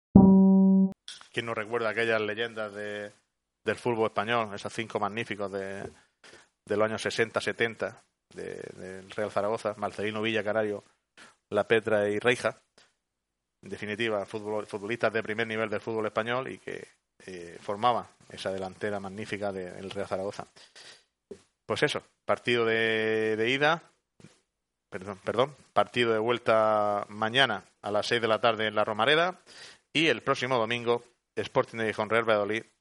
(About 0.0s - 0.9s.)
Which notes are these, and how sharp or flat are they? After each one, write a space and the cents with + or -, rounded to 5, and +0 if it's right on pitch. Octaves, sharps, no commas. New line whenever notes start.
G3 -35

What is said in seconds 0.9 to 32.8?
¿Quién no recuerda aquellas leyendas de, del fútbol español, esos cinco magníficos de, de los años 60-70 del Real Zaragoza, Marcelino Villa, Carario, La Petra y Reija? En definitiva, futbolistas de primer nivel del fútbol español y que eh, formaban esa delantera magnífica del Real Zaragoza. Pues eso, partido de, de ida, perdón, perdón, partido de vuelta mañana a las 6 de la tarde en la Romareda y el próximo domingo Sporting de Gijón Real Valladolid